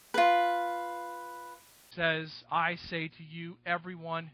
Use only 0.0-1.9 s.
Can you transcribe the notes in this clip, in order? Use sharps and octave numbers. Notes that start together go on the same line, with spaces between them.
F4 B4